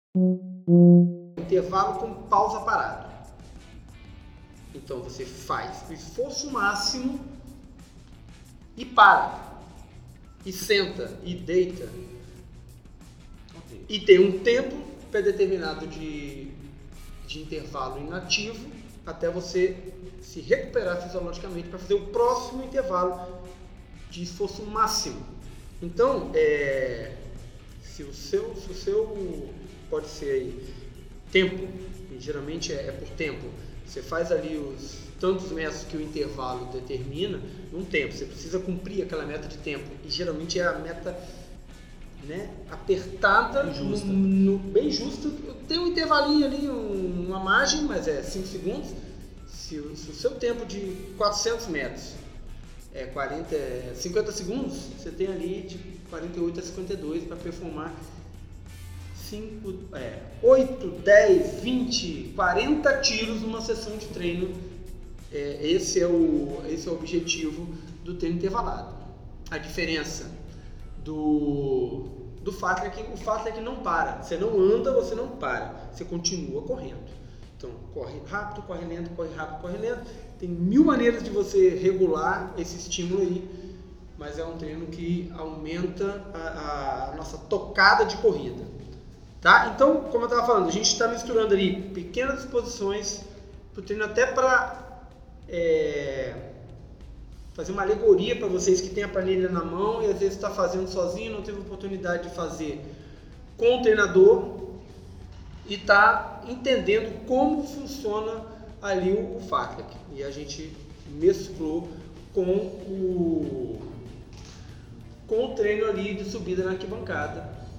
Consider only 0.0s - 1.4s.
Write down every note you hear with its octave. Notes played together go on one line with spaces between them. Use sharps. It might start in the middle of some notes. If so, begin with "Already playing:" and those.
F#3
F3